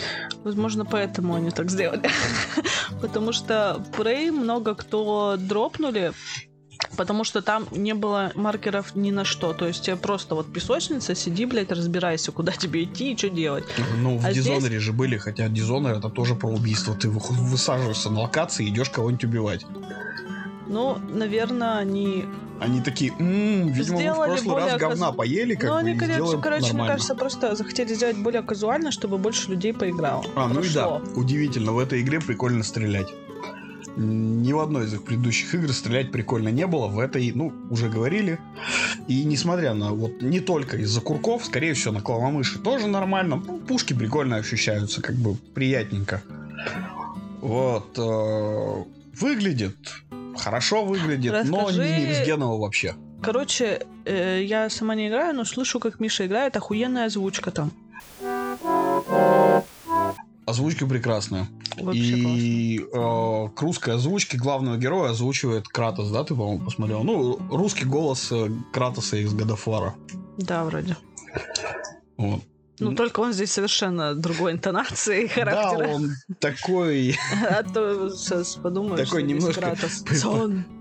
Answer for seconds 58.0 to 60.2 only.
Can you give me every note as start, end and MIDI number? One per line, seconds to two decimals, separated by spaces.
58.20 58.53 59
58.20 58.53 67
58.62 58.98 49
58.62 58.98 54
58.62 58.98 64
58.62 58.98 65
59.07 59.57 51
59.07 59.57 54
59.07 59.57 55
59.07 59.57 58
59.07 59.57 72
59.87 60.10 43
59.87 60.10 64